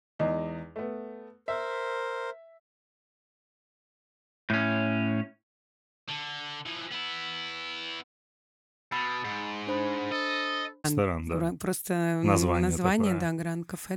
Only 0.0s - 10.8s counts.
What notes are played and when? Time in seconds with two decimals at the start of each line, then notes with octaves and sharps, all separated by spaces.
0.19 E2 G#3 D#4
0.76 A3 B3
1.48 A#4 C5 E5
4.50 A2 C#4
6.09 D3
6.66 E3 F3
6.91 B3 E4
8.92 B2 B5 E6 A6
9.25 G#2
9.67 D4 C5 B5
10.12 A4 D#5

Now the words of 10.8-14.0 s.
Ресторан, да. Просто название, название да, Гранд-кафе.